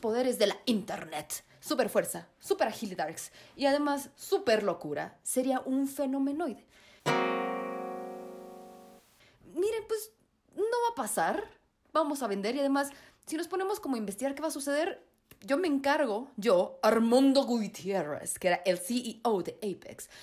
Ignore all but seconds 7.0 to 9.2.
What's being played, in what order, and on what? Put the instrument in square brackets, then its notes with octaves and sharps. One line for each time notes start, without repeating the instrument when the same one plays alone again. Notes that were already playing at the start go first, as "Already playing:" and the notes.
[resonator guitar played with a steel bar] F#3 G#3 A#3 C4 F#4